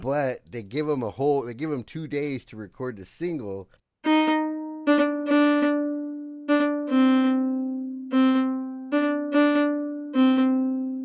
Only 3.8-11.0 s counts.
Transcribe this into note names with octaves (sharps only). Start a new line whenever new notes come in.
D#4
D4
D4
D4
C4
C4
D4
D4
C4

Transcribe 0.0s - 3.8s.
But they give them a whole they give them 2 days to record the single